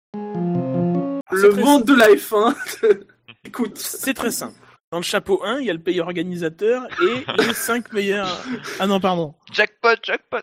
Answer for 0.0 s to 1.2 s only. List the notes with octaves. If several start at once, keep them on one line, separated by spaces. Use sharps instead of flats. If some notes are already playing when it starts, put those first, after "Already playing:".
G#3
F3
C3
F3
C#4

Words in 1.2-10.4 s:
Ah, Le monde de la F1. Écoute. C'est très simple. Dans le chapeau 1, il y a le pays organisateur et les 5 meilleurs. Ah non, pardon. Jackpot, jackpot.